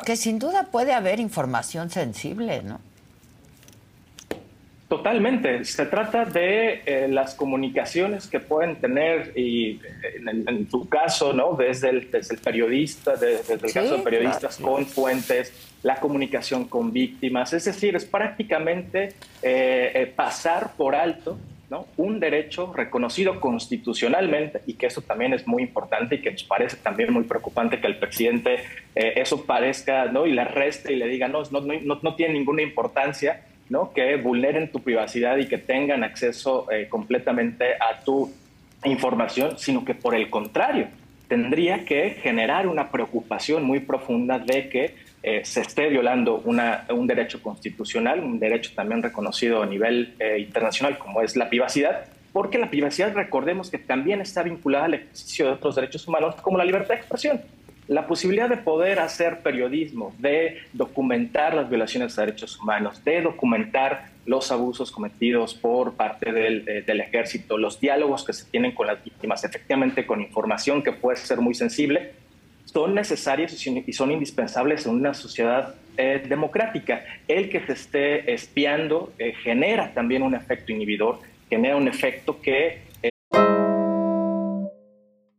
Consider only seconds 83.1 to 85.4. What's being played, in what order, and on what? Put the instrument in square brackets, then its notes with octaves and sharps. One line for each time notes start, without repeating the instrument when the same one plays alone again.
[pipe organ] G3 [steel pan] G#3 G#4 A#5 [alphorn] E4 [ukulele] C5 D#5 E5